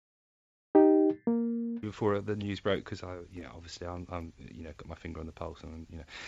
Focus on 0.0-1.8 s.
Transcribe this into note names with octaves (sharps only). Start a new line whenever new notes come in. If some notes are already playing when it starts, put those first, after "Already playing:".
D#4 G4
A#3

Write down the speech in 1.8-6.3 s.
before the news broke because I, you know, obviously I'm, I'm, you know, got my finger on the pulse and you know,